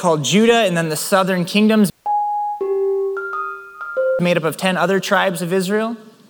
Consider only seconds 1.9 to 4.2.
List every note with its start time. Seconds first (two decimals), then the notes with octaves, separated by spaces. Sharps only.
2.06 G#5
2.61 G4
3.17 F6
3.33 D#6
3.81 F6
3.97 C5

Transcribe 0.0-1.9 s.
called Judah, and then the southern kingdoms